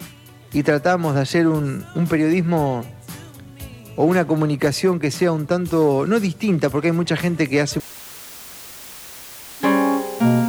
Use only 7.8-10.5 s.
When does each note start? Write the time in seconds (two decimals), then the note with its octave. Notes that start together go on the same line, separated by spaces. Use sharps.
9.63 G3 C4 C#4 G#4
10.20 B2 A#3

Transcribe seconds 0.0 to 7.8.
y tratamos de hacer un, periodismo o una comunicación que sea un tanto, no distinta, porque hay mucha gente que hace